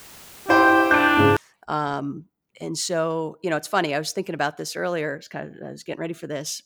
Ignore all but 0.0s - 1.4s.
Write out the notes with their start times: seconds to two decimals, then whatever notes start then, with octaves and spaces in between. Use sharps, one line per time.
0.49 E4 G4 C5 G5
0.91 D4 G6 D7
1.17 G#2 C#3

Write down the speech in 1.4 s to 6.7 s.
Um, and so, you know, it's funny. I was thinking about this earlier. It's kind of, I was getting ready for this,